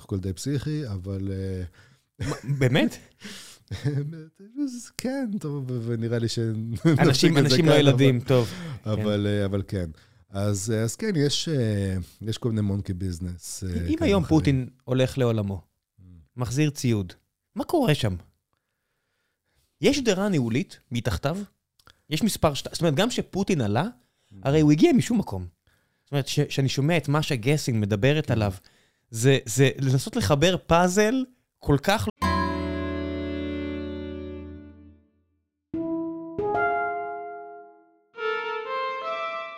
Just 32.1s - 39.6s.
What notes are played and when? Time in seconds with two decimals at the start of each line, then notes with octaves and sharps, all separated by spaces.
32.22 E2 F#3 A3 D4 E4 C6
35.74 E4
36.39 G#4
36.55 F5
38.16 A4 A#4
38.67 C5
39.04 E5 D6